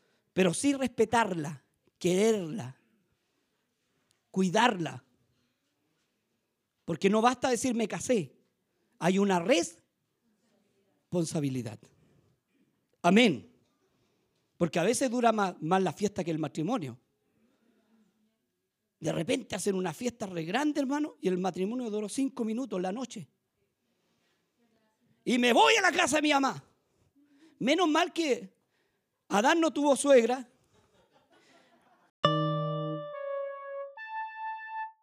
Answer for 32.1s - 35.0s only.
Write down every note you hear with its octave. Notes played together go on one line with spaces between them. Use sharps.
D#3 D5
C#5
A5